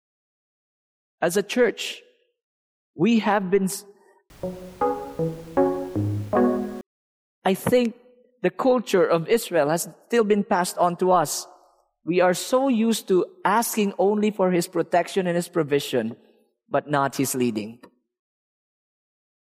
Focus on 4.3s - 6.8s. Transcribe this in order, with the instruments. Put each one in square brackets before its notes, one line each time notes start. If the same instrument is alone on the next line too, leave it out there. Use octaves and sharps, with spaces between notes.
[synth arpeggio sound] F#3
C#4 G#4 B4
E3
C#4 F#4 C#5
G#2
G#3 B3 F#4 C#5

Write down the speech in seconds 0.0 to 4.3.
As a church, we have been,